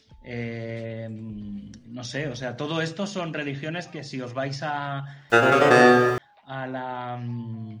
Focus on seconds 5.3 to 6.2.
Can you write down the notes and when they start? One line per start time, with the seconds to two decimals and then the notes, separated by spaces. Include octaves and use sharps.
5.32 A#2
5.42 C3
5.51 C#3
5.61 D3
5.70 B2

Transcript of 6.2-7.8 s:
a la-